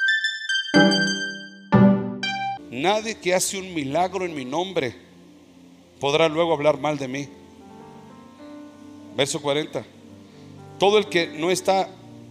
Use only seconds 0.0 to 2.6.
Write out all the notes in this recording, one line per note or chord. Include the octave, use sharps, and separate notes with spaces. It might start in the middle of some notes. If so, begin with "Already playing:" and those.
Already playing: G6
A6
A6
G6
E3 G3 D4 G6
G6
G6
B2 G3 D4
G5